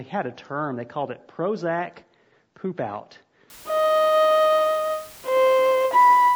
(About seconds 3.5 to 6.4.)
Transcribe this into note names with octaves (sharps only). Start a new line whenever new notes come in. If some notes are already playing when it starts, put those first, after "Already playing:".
D#5
C5
B5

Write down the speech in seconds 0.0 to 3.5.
had a term. They called it Prozac poop out.